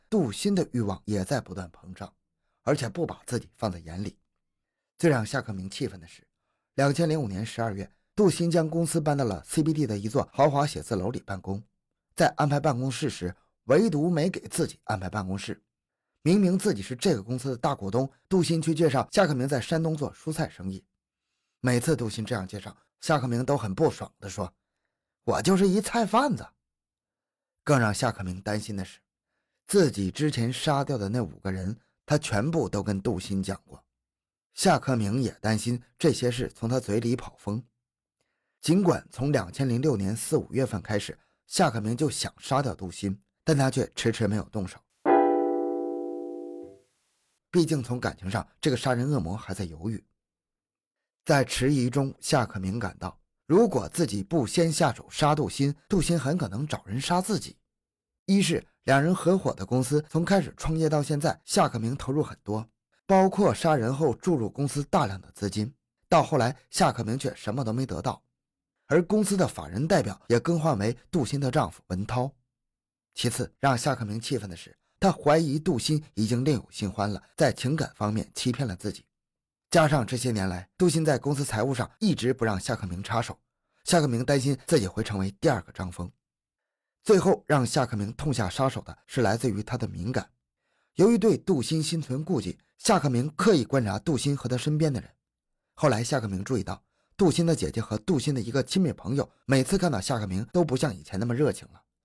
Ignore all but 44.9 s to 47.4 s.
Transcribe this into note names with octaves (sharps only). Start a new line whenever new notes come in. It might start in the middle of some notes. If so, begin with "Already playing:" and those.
D4 F4 G4 G#4 B4 E5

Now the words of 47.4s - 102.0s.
毕竟从感情上，这个杀人恶魔还在犹豫。在迟疑中，夏克明感到，如果自己不先下手杀杜鑫，杜鑫很可能找人杀自己。一是两人合伙的公司从开始创业到现在，夏克明投入很多，包括杀人后注入公司大量的资金。到后来，夏克明却什么都没得到，而公司的法人代表也更换为杜鑫的丈夫文涛。其次，让夏克明气愤的是，他怀疑杜鑫已经另有新欢了，在情感方面欺骗了自己。加上这些年来，杜鑫在公司财务上一直不让夏克明插手，夏克明担心自己会成为第二个张峰。最后，让夏克明痛下杀手的是来自于他的敏感。由于对杜鑫心存顾忌，夏克明刻意观察杜鑫和他身边的人。后来，夏克明注意到杜鑫的姐姐和杜鑫的一个亲密朋友，每次看到夏克明都不像以前那么热情了，